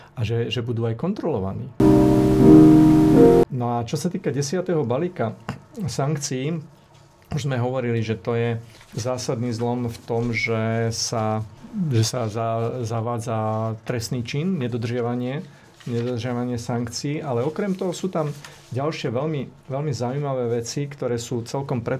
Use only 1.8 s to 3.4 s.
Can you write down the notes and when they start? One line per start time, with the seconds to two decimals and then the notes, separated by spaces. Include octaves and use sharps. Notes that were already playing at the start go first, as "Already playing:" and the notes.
Already playing: C2 A#2 G3 D#4
2.40 C3 D#3 G3 A#3 D#4
3.12 C3 F3 C4 G4 A#4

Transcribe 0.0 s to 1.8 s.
a že, že budú aj kontrolovaní.